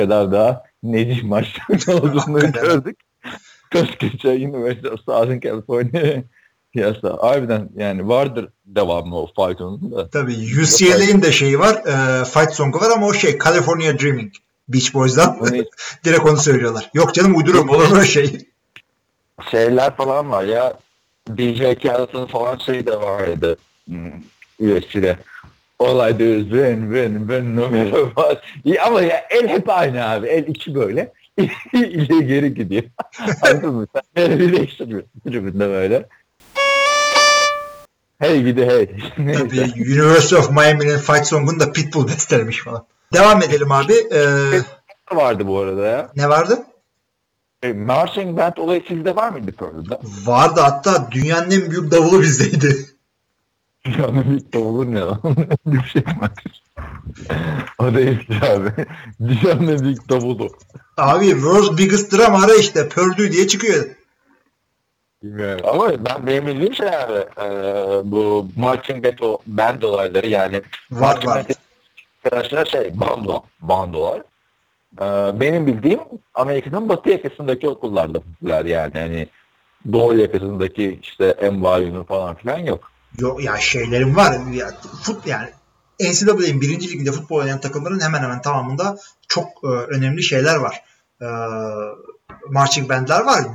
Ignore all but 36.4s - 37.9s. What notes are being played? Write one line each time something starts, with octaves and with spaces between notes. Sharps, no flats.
C#5
D5
D5